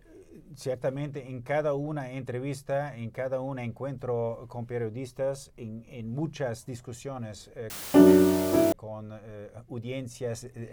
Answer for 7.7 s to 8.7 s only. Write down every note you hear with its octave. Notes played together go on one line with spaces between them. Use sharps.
F#2 F#3 D4
E4